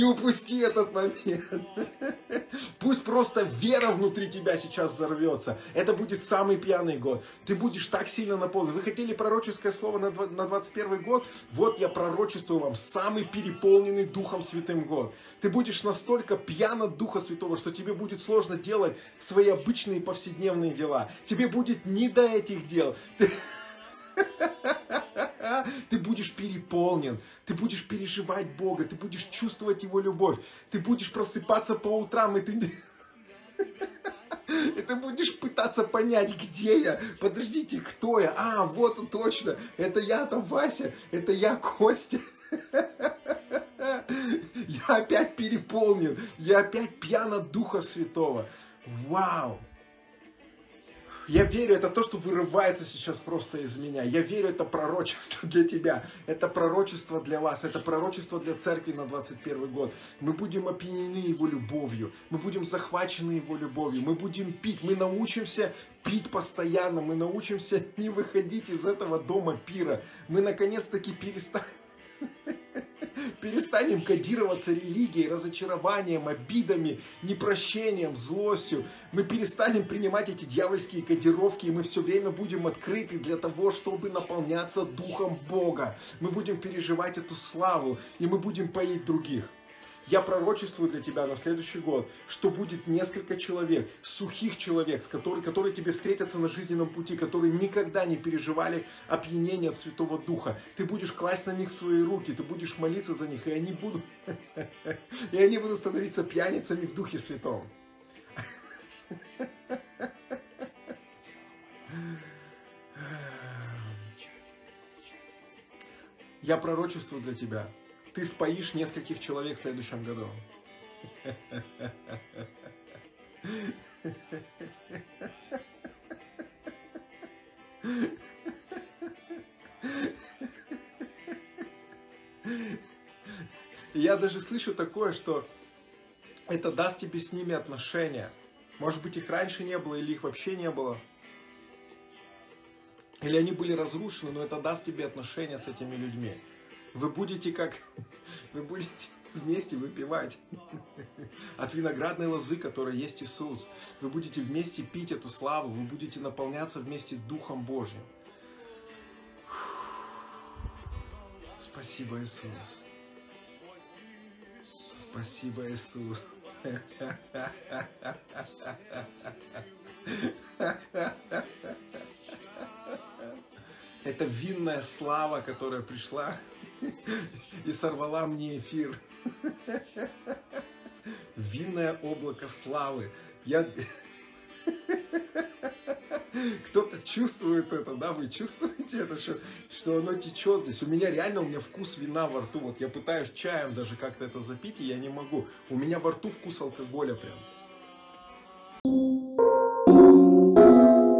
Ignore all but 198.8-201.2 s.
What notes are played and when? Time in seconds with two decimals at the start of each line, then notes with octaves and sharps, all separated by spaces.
198.85 C4
199.39 A#4 C5
199.87 F#3 C4 C#4 F4 F#4
200.56 B3 C4 F4 G#4 E5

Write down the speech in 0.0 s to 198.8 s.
упусти этот момент. Пусть просто вера внутри тебя сейчас взорвется. Это будет самый пьяный год. Ты будешь так сильно наполнен. Вы хотели пророческое слово на 21 год? Вот я пророчествую вам самый переполненный Духом Святым год. Ты будешь настолько пьян от Духа Святого, что тебе будет сложно делать свои обычные повседневные дела. Тебе будет не до этих дел. Ты... Ты будешь переполнен, ты будешь переживать Бога, ты будешь чувствовать Его любовь, ты будешь просыпаться по утрам, и ты... И ты будешь пытаться понять, где я. Подождите, кто я? А, вот он точно. Это я там Вася, это я Костя. Я опять переполнен, я опять пьян от Духа Святого. Вау! Я верю, это то, что вырывается сейчас просто из меня. Я верю, это пророчество для тебя. Это пророчество для вас. Это пророчество для церкви на 21 год. Мы будем опьянены Его любовью. Мы будем захвачены Его любовью. Мы будем пить. Мы научимся пить постоянно. Мы научимся не выходить из этого дома пира. Мы наконец-таки перестанем перестанем кодироваться религией, разочарованием, обидами, непрощением, злостью. Мы перестанем принимать эти дьявольские кодировки, и мы все время будем открыты для того, чтобы наполняться Духом Бога. Мы будем переживать эту славу, и мы будем поить других. Я пророчествую для тебя на следующий год, что будет несколько человек, сухих человек, с которыми, которые тебе встретятся на жизненном пути, которые никогда не переживали опьянение от Святого Духа. Ты будешь класть на них свои руки, ты будешь молиться за них, и они будут, и они будут становиться пьяницами в Духе Святом. Я пророчествую для тебя, ты споишь нескольких человек в следующем году. Я даже слышу такое, что это даст тебе с ними отношения. Может быть, их раньше не было, или их вообще не было. Или они были разрушены, но это даст тебе отношения с этими людьми. Вы будете как... Вы будете вместе выпивать от виноградной лозы, которая есть Иисус. Вы будете вместе пить эту славу, вы будете наполняться вместе Духом Божьим. Спасибо, Иисус. Спасибо, Иисус. Это винная слава, которая пришла и сорвала мне эфир. Винное облако славы. Я... Кто-то чувствует это, да, вы чувствуете это, что, что оно течет здесь. У меня реально, у меня вкус вина во рту. Вот я пытаюсь чаем даже как-то это запить, и я не могу. У меня во рту вкус алкоголя прям.